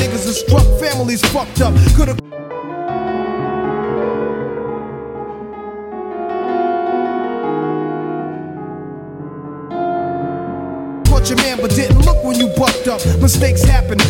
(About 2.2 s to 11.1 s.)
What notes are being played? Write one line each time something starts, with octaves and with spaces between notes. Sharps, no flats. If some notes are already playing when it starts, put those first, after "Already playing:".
Already playing: D3
D5
D3
B4
D3
F4
D2 F#4
F#4
G#3
F#4
D2
F#4
D3 G#4
A#4
D2
D5
B4
D3
B4
D2 B4
A#4
B4
D2 G#4
A#4
D2
G#3 G#4
G#3
G#4
G#3
G#3 F#4
F4
G#3
F#4
B3 F#4
F4
B3
F#4
B3
F#4
G#3
A#4
D#3 G#4
F#4
G#3
F4
D#3
F4
F#2 F#4
F#1
G#4
F#1
F#1
D3
D3
F#2 F4
F#1
D3
F#2
F#1